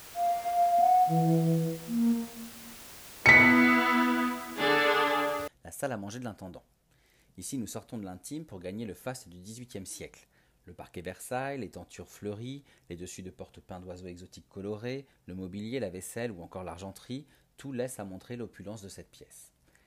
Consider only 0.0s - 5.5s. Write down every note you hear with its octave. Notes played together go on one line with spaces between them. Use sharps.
F5
F#5
E3
A#3
B3 E4 B6 C#7
D3 D4 G#4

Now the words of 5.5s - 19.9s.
la salle à manger de l'intendant. Ici, nous sortons de l'intime pour gagner le faste du XVIIIe siècle. Le parquet Versailles, les tentures fleuries, les dessus de porte peints d'oiseaux exotiques colorés, le mobilier, la vaisselle ou encore l'argenterie, tout laisse à montrer l'opulence de cette pièce.